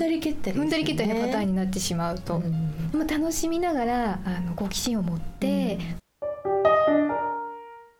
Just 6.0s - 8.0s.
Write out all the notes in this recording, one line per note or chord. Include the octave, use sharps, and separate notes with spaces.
D5
G4
D#5
D4
A#4